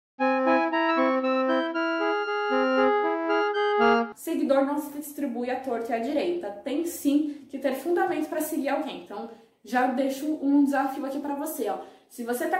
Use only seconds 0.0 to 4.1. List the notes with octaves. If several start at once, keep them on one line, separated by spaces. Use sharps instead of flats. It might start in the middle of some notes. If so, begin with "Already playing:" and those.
C4 G#5
E4 G#5
E4 A#5
E6
C4 C#6
C4 E6
E4 G6
E4 F6
G#4
G#4
C4
G#4
E4
G#4 F6
G#4 G6
A#3 F6